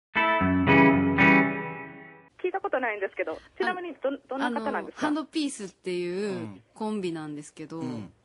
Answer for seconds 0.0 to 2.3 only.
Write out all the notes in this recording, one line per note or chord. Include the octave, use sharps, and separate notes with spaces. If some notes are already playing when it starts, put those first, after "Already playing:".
A3 E4 A4
F#2
C#3 E3 G3 C#4
F#2
C#3 E3 G3 C#4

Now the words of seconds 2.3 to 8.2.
聞いたことないんですけど。ちなみにど、どんな方なんですか？ハンドピースっていううん。コンビなんですけど、ん。